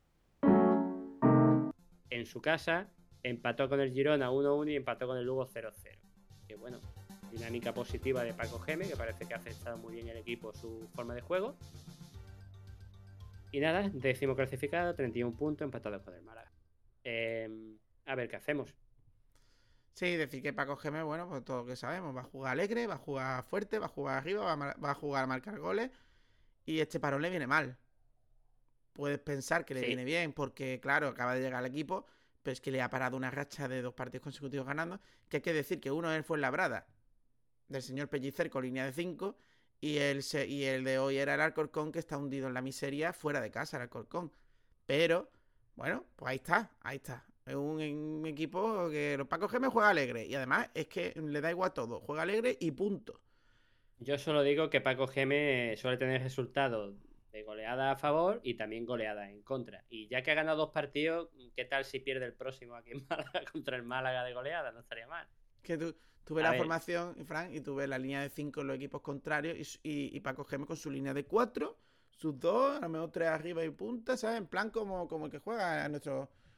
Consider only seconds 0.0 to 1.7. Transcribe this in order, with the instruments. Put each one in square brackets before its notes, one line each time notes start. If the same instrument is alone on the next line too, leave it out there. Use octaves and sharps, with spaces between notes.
[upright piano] F#3 A3 C#4
C3 D#3 A3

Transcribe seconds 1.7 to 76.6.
en su casa, empató con el Girona 1-1 y empató con el Lugo 0-0. Que bueno, dinámica positiva de Paco Geme, que parece que ha aceptado muy bien el equipo su forma de juego. Y nada, décimo clasificado, 31 puntos, empatado con el Málaga. Em, a ver qué hacemos. Sí, decir que Paco Geme, bueno, pues todo lo que sabemos, va a jugar alegre, va a jugar fuerte, va a jugar arriba, va va a jugar a marcar goles y este parón le viene mal. Puedes pensar que le viene bien porque, claro, acaba de llegar al equipo, pero es que le ha parado una racha de dos partidos consecutivos ganando, que hay que decir que uno fue en la brada del señor Pellicer con línea de 5 y el, y el de hoy era el Alcorcón que está hundido en la miseria fuera de casa, el Alcorcón. Pero, bueno, pues ahí está, ahí está. Es un, equipo que los Paco me juega alegre y además es que le da igual todo, juega alegre y punto. Yo solo digo que Paco Geme suele tener resultados de goleada a favor y también goleada en contra. Y ya que ha ganado dos partidos, ¿qué tal si pierde el próximo aquí en Málaga contra el Málaga de goleada? No estaría mal. Que tú, ves la formación, Frank, y tú ves la línea de cinco en los equipos contrarios y, Paco Geme con su línea de cuatro, sus dos, a lo mejor tres arriba y punta, ¿sabes? En plan como, como el que juega nuestro,